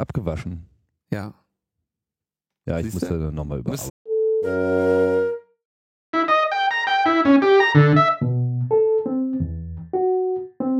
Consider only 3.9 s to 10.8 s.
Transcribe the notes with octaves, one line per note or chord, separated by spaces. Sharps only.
A4
F#2 A#4
E4
D#5
G5
A#5
G5
E4
C#4
G4
A#5
D3
E5
B2
A4
C4
E2
F#4
C4